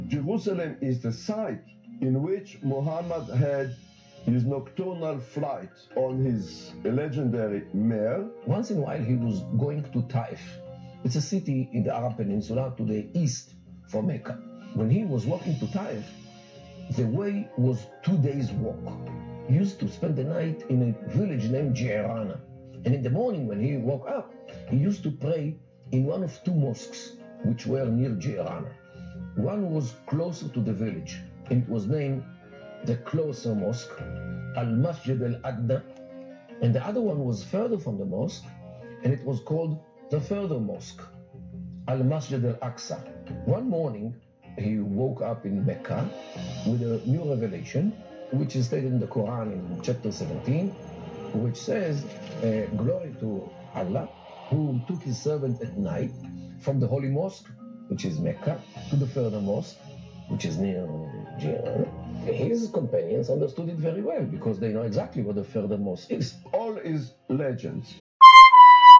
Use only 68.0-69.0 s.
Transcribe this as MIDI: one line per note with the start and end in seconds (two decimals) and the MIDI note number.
68.22 68.45 84
68.53 68.96 83